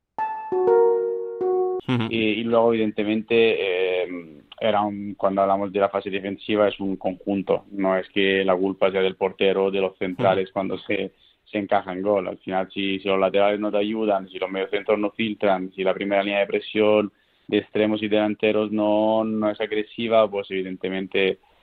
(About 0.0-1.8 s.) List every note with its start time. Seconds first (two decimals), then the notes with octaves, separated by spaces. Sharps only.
0.19 A5
0.52 F#4
0.67 A#4
1.41 F#4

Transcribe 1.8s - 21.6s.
y, luego, evidentemente, eh, era cuando hablamos de la fase defensiva, es un conjunto. No es que la culpa sea del portero o de los centrales cuando se, se encaja en gol. Al final, si, si los laterales no te ayudan, si los mediocentros no filtran, si la primera línea de presión de extremos y delanteros no, no es agresiva, pues evidentemente